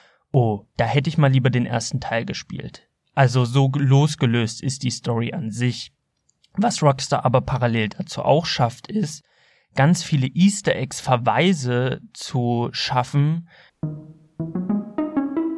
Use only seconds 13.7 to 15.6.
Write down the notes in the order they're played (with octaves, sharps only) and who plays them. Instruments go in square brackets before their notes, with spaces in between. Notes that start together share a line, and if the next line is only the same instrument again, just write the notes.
[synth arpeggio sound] D#3
E3
F#3
G#3
D#4
C#4
E4